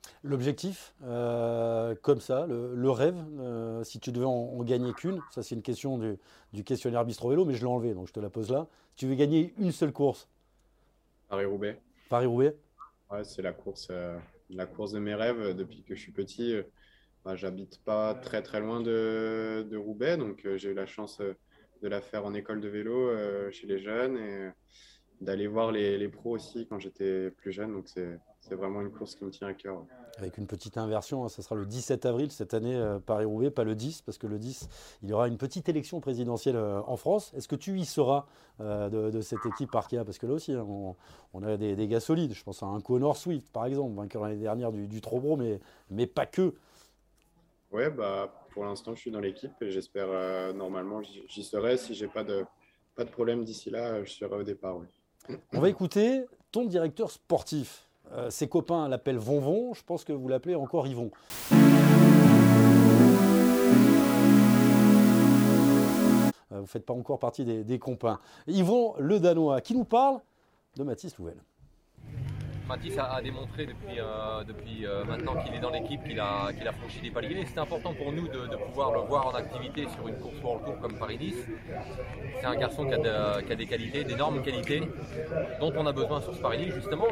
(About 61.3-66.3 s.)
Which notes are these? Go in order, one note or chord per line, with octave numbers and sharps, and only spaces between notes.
D3 F3 A3 C#4 E4
A#2 F#3 A3 C#4 E4
G3 B3 E4
B2 G#3 C#4 E4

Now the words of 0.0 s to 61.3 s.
L'objectif, comme ça, le, rêve, si tu devais en, gagner qu'une, ça c'est une question du, questionnaire Bistro Vélo, mais je l'ai enlevé, donc je te la pose là. Tu veux gagner une seule course, Paris-Roubaix. Paris-Roubaix Ouais, c'est la course, la course de mes rêves depuis que je suis petit. Bah, j'habite pas très très loin de, de Roubaix, donc j'ai eu la chance de la faire en école de vélo chez les jeunes et d'aller voir les, les, pros aussi quand j'étais plus jeune. Donc c'est vraiment une course qui me tient à cœur. Avec une petite inversion, hein, ça sera le 17 avril cette année, euh, Paris-Roubaix, pas le 10, parce que le 10, il y aura une petite élection présidentielle euh, en France. Est-ce que tu y seras euh, de, cette équipe Arkea? Parce que là aussi, hein, on, a des, des, gars solides. Je pense à un Connor Swift, par exemple, vainqueur l'année dernière du, du Trobro, mais, mais pas que. Ouais, bah, pour l'instant, je suis dans l'équipe et j'espère normalement j'y serai. Si j'ai pas de, pas de problème d'ici là, je serai au départ. On va écouter ton directeur sportif. Euh, ses copains l'appellent Vonvon, je pense que vous l'appelez encore Yvon.